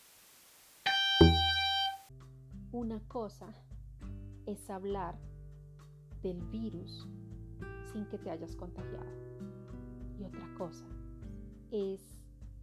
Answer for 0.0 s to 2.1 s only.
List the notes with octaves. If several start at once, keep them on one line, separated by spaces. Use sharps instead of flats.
G5
E2